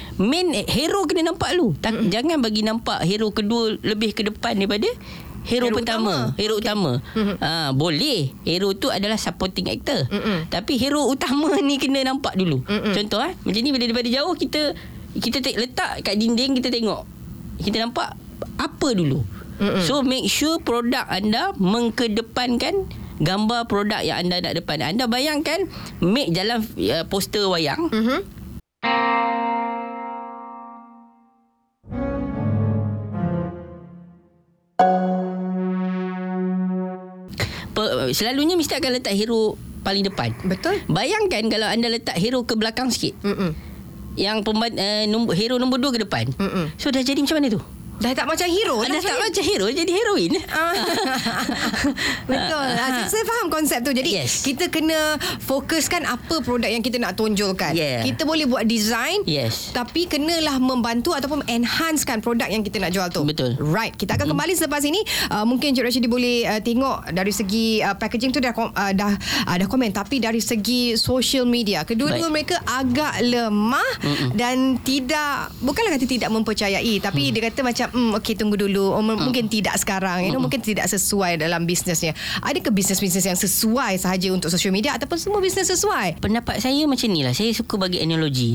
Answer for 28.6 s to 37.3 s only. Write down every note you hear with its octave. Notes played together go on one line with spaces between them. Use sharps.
A#3 C4
G1 C2 B3 C#4
F1 G#2 D3 A3 C#4
G#3
E2 C#3 E3 F3
F#3 C#5 F#5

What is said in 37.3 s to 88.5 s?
per, Selalunya mesti akan letak hero Paling depan Betul. Bayangkan kalau anda letak hero ke belakang sikit Mm-mm. Yang pemban, uh, nombor, hero nombor 2 ke depan. Mm-mm. So dah jadi macam mana tu? Dah tak macam hero Dah tak macam hero jadi heroin. Ah. Betul ah, saya, saya faham konsep tu Jadi Yes. kita kena Fokuskan apa produk yang kita nak tonjolkan Yeah. Kita boleh buat design Yes. Tapi kenalah membantu Ataupun enhancekan Produk yang kita nak jual tu Betul. Right Kita akan kembali selepas ini uh, Mungkin Cik Rashidi boleh uh, tengok Dari segi uh, packaging tu Dah uh, dah, uh, dah komen Tapi dari segi Social media Kedua-dua mereka agak lemah Dan tidak Bukanlah kata tidak mempercayai Tapi dia kata macam hmm, Okay tunggu dulu. Oh, m- Mungkin tidak sekarang. You know, Mungkin tidak sesuai dalam bisnesnya. Adakah bisnes-bisnes yang sesuai sahaja Untuk social media Ataupun semua bisnes sesuai? Pendapat saya macam ni lah. Saya suka bagi analogi.